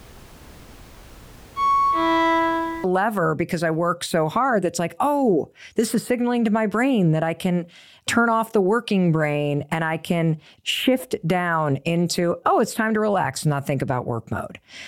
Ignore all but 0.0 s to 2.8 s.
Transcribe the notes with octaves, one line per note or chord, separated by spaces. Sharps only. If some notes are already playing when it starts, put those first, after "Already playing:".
C#6
E4